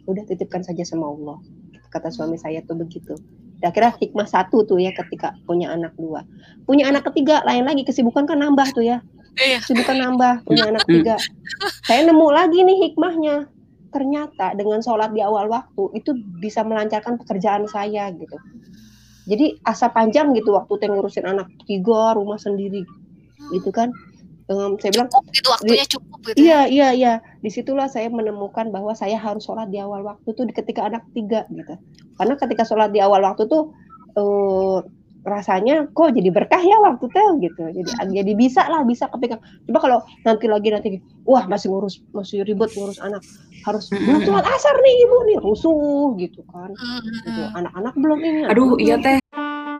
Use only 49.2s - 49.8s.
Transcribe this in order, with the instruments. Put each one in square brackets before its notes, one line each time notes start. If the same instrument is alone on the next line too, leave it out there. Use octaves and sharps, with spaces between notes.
[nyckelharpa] D4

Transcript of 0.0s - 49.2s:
Udah titipkan saja sama Allah. Kata suami saya tuh begitu. Dan akhirnya hikmah satu tuh ya ketika punya anak dua. Punya anak ketiga lain lagi kesibukan kan nambah tuh ya. Iya. kesibukan nambah punya anak tiga saya nemu lagi nih hikmahnya. Ternyata dengan sholat di awal waktu itu bisa melancarkan pekerjaan saya gitu. Jadi asa panjang gitu waktu teh ngurusin anak tiga rumah sendiri gitu kan Em, saya bilang Cukup gitu waktunya cukup gitu. ya. Iya, iya, iya. Di situlah saya menemukan bahwa saya harus sholat di awal waktu tuh di- ketika anak tiga gitu. Karena ketika sholat di awal waktu tuh eh, rasanya kok jadi berkah ya waktu tuh gitu. Jadi jadi bisa lah, bisa kepegang. Coba kalau nanti lagi nanti, wah masih ngurus, masih ribet ngurus anak, harus belum sholat asar nih ibu nih rusuh gitu kan. Hmm, Gitu. Anak-anak belum ini. Aduh, iya teh.